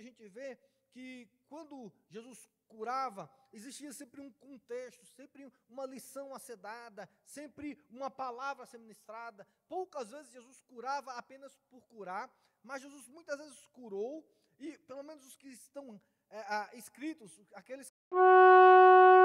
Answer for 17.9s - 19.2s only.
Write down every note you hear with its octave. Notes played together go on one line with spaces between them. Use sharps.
F#4